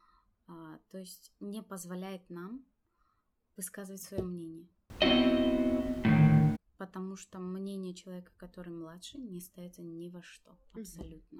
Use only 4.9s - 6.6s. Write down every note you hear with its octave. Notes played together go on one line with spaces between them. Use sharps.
B3 C4 E4 F#4 D#5
A2 D3 D#3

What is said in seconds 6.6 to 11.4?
потому что мнение человека, который младше, не ставится ни во что абсолютно.